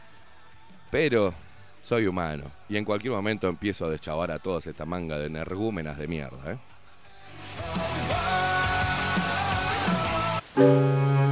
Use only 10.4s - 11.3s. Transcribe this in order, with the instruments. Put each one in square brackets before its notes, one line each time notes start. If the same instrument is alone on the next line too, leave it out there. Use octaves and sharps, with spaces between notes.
[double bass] C#3 [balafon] C#4 G4 B4 D5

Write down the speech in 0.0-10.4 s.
Pero soy humano y en cualquier momento empiezo a deschavar a todas esta manga de energúmenas de mierda. ¿eh?